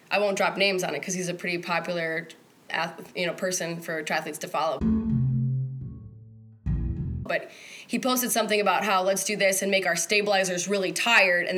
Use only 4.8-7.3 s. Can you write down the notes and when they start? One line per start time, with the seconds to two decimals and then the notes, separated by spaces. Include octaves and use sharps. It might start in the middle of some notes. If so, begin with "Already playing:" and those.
4.81 A3
5.09 C3
5.81 A2
6.66 A#1 E2
6.96 E1 F#2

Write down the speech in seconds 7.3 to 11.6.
But he posted something about how let's do this and make our stabilizers really tired and